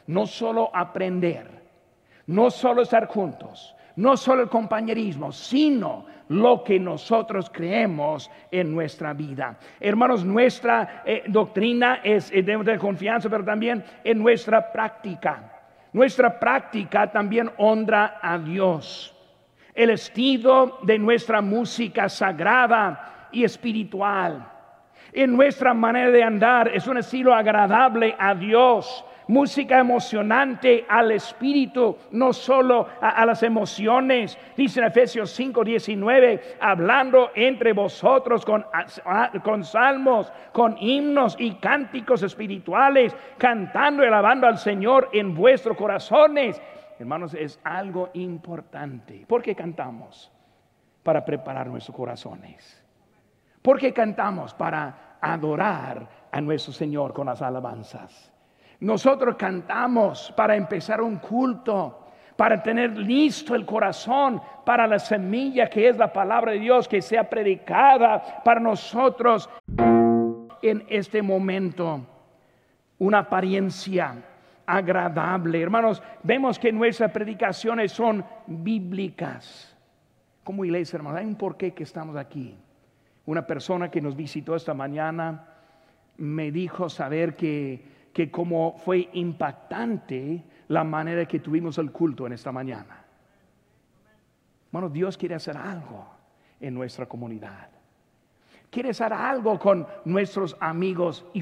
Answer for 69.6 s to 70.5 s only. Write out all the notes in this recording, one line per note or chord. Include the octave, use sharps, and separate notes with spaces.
G#2
A#2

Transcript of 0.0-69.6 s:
No solo aprender, no solo estar juntos, no solo el compañerismo, sino lo que nosotros creemos en nuestra vida. Hermanos, nuestra eh, doctrina es, eh, de confianza, pero también en nuestra práctica. Nuestra práctica también honra a Dios. El estilo de nuestra música sagrada y espiritual. En nuestra manera de andar es un estilo agradable a Dios música emocionante al espíritu, no solo a, las emociones. Dice en Efesios 5, 19, hablando entre vosotros con, con salmos, con himnos y cánticos espirituales, cantando y alabando al Señor en vuestros corazones. Hermanos, es algo importante. ¿Por qué cantamos? Para preparar nuestros corazones. ¿Por qué cantamos? Para adorar a nuestro Señor con las alabanzas. Nosotros cantamos para empezar un culto, para tener listo el corazón para la semilla que es la palabra de Dios que sea predicada para nosotros